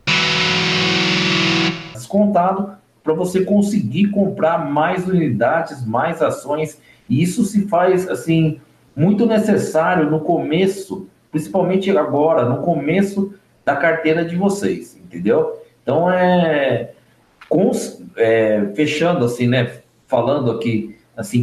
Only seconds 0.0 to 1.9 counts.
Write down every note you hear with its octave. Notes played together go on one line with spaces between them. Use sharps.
E3 F#3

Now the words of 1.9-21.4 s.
descontado, para você conseguir comprar mais unidades, mais ações. E isso se faz assim muito necessário no começo, principalmente agora, no começo da carteira de vocês, entendeu? Então é, é fechando assim, né? Falando aqui assim,